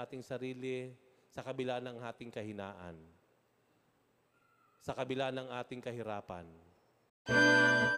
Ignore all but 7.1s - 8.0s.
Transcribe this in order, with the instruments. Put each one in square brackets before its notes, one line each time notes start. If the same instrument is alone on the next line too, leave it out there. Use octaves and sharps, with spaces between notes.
[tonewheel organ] B2 A3 [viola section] D4 [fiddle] B4 [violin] G6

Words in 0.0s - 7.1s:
ating sarili sa kabila ng ating kahinaan. Sa kabila ng ating kahirapan.